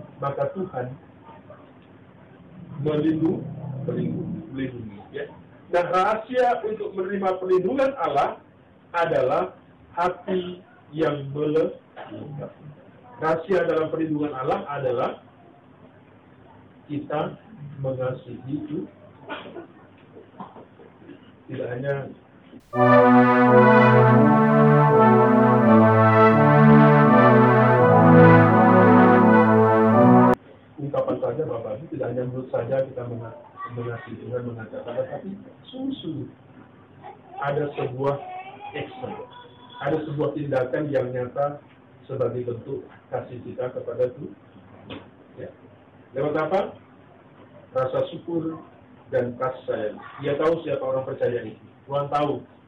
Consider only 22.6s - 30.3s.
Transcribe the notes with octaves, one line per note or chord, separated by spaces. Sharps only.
B2 B3 D5
B2 A3 B4
D3 A3
B2 A3 A4
A2 A3 D5
E5
D3 A3
B2 A3 D5
A2 E3 B3 B4
B4
A2 F#3 B3
A4
A2 A3 B4
B2 F#3 B3 D5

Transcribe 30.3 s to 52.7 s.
ungkapan saja Bapak Ibu, tidak hanya menurut saja kita menga- mengasihi Tuhan mengatakan, tapi sungguh ada sebuah action, ada sebuah tindakan yang nyata sebagai bentuk kasih kita kepada Tuhan. Ya. Lewat apa? Rasa syukur dan kasih sayang. Dia tahu siapa orang percaya itu. Tuhan tahu